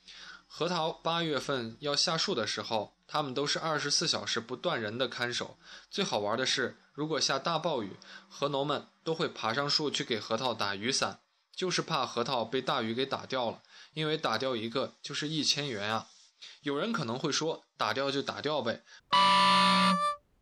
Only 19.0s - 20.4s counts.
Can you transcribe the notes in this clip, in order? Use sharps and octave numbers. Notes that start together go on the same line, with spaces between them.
F#3 D5 B5